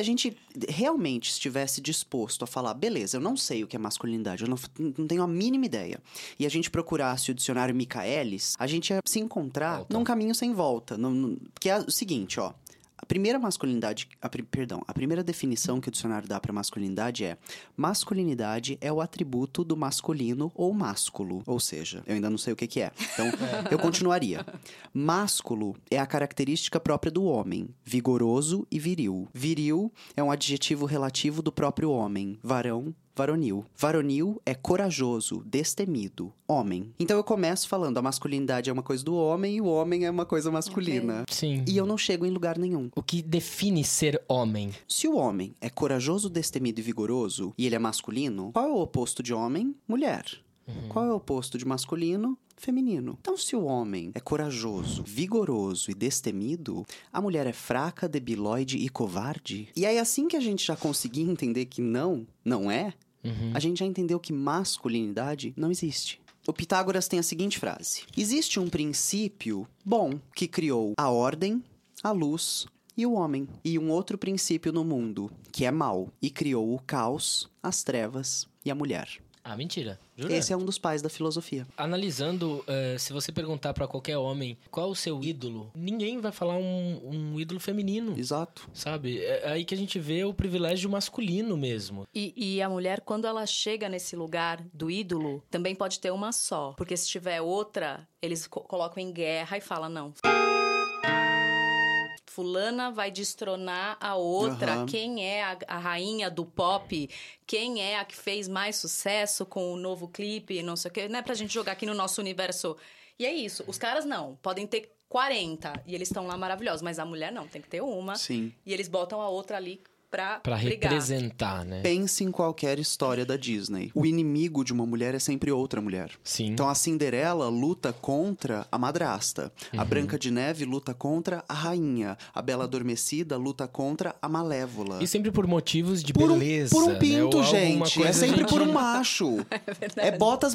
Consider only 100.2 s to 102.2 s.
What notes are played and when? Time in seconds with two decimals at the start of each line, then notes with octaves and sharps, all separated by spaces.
100.24 A#3 G4 G#4 D#6
101.04 D#3 A3 A#5